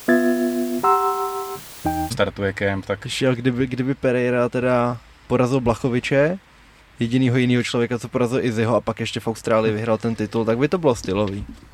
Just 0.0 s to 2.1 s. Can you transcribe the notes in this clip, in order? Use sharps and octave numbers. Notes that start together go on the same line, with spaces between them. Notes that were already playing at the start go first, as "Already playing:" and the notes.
B3 F4 E5 G#6 A6
G4 F#5 A#5 C6 E6
E2 D#4 G5